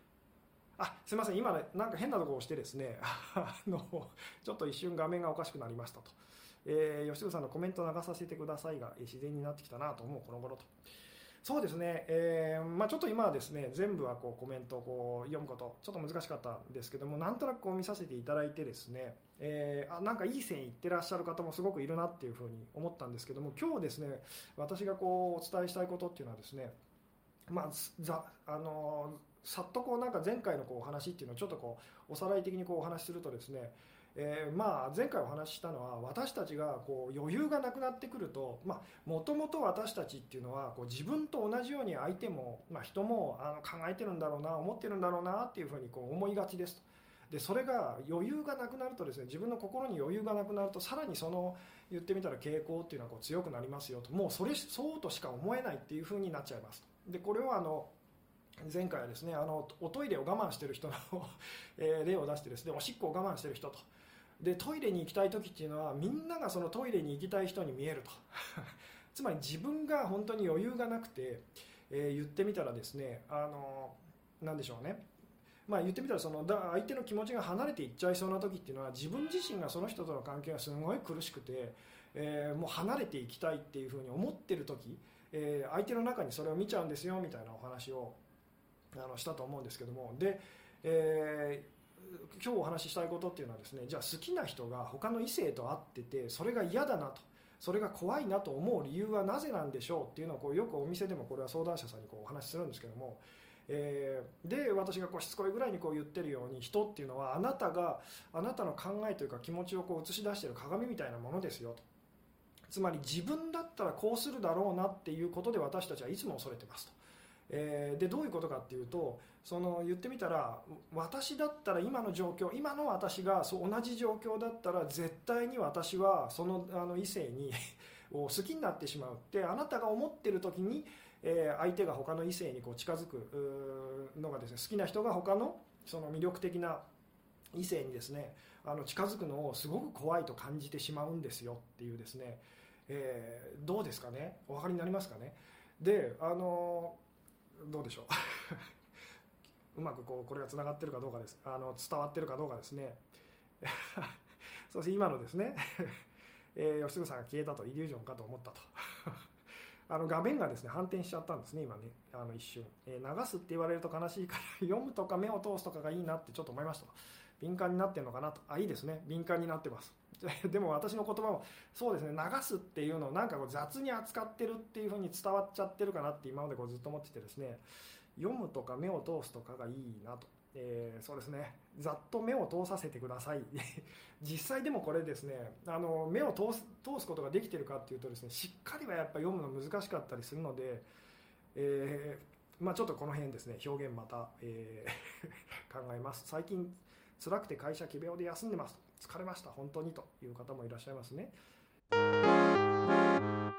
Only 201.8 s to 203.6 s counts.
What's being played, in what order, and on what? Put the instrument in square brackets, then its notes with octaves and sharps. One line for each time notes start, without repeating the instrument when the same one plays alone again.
[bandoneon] G#2 [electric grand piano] A#4
[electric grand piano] A#4
[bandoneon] F3 G#3 C#4 F4 [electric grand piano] G#4
[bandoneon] G#2 [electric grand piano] G4
[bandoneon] F3 G#3 C#4 F4
G#2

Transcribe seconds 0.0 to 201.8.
あすみません。今、なんか変なところを押してですねあのちょっと一瞬画面がおかしくなりましたと、えー、吉純さんのコメント流させてくださいがえ自然になってきたなと思うこの頃と。そうですね、えー、まあ、ちょっと今はですね全部はこうコメントをこう読むことちょっと難しかったんですけどもなんとなくこう見させていただいてですね、えー、あなんかいい線いってらっしゃる方もすごくいるなっていうふうに思ったんですけども今日ですね私がこうお伝えしたいことっていうのはですねまあ、ざあのさっとこうなんか前回のこうお話っていうのをちょっとこうおさらい的にこうお話しするとですねえー、まあ前回お話ししたのは私たちがこう余裕がなくなってくるともともと私たちっていうのはこう自分と同じように相手も、まあ、人もあの考えてるんだろうな思ってるんだろうなっていうふうにこう思いがちですと。でそれが余裕がなくなるとですね自分の心に余裕がなくなるとさらにその言ってみたら傾向っていうのはこう強くなりますよと。もうそれそうとしか思えないっていうふうになっちゃいますでこれはあの前回はですねあのおトイレを我慢している人の例を出してですねおしっこを我慢している人と。でトイレに行きたい時っていうのはみんながそのトイレに行きたい人に見えると。つまり自分が本当に余裕がなくて、えー、言ってみたらですねあのなんでしょうね。まあ、言ってみたらそのだ相手の気持ちが離れていっちゃいそうな時っていうのは自分自身がその人との関係がすごい苦しくて、えー、もう離れていきたいっていうふうに思ってる時、えー、相手の中にそれを見ちゃうんですよみたいなお話をあのしたと思うんですけども。で、えー今日お話ししたいことっていうのはですねじゃあ好きな人が他の異性と会っててそれが嫌だなとそれが怖いなと思う理由はなぜなんでしょうっていうのをこうよくお店でもこれは相談者さんにこうお話しするんですけども、えー、で私がこうしつこいぐらいにこう言ってるように人っていうのはあなたがあなたの考えというか気持ちをこう映し出している鏡みたいなものですよとつまり自分だったらこうするだろうなっていうことで私たちはいつも恐れてますと。えー、でどういうことかっていうとその言ってみたら私だったら今の状況今の私がそう同じ状況だったら絶対に私はそのあの異性にを好きになってしまうってあなたが思ってる時に、えー、相手が他の異性にこう近づくのがですね好きな人が他のその魅力的な異性にですねあの近づくのをすごく怖いと感じてしまうんですよっていうですね、えー、どうですかね？お分かりになりますかね？であのどうでしょう。うまくこうこれがつながってるかどうかです。あの伝わってるかどうかですね。そして今のですね、え、吉純さんが消えたとイリュージョンかと思ったと。あの画面がですね反転しちゃったんですね今ね。あの一瞬、え、流すって言われると悲しいから読むとか目を通すとかがいいなってちょっと思いました敏感になってるのかなと。あいいですね。敏感になってます。でも私の言葉もそうですね流すっていうのをなんかこう雑に扱ってるっていうふうに伝わっちゃってるかなって今までこうずっと思っててですね読むとか目を通すとかがいいなと、えー、そうですね。ざっと目を通させてください。実際でもこれですねあの目を通す通すことができてるかっていうとですねしっかりはやっぱ読むの難しかったりするので、えー、まあ、ちょっとこの辺ですね表現また、えー、 考えます。最近辛くて会社奇病で休んでます疲れました本当にという方もいらっしゃいますね。